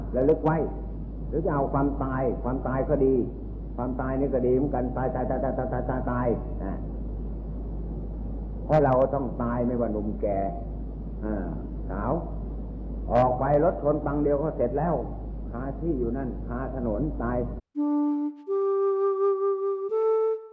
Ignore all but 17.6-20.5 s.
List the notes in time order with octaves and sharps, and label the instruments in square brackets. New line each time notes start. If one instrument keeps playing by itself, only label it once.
[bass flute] D4
G4
A4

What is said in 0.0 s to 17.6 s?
ระลึกไว้หรือจะเอาความตาย ความตายก็ดีความตายนี่ก็ดีเหมือนกันตายตายตายตายตายตายตายนะเพราะเราต้องตายไม่ว่าหนุ่มแก่สาวออกไปรถชนปังเดียวก็เสร็จแล้วคาที่อยู่นั่นคาถนนตาย